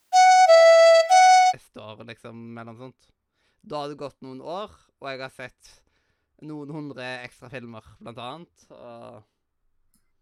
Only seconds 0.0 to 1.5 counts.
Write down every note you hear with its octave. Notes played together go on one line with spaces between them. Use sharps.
F#5
E5
F#5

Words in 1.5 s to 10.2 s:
neste år, liksom, eller noe sånt. Da har det gått noen år, og jeg har sett noen hundre ekstra filmer, blant annet. Og